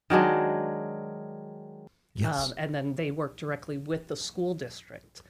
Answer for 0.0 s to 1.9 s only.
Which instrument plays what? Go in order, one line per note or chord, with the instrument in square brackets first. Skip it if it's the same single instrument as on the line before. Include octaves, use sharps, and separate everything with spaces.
[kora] D#3 F#3 G#3 D4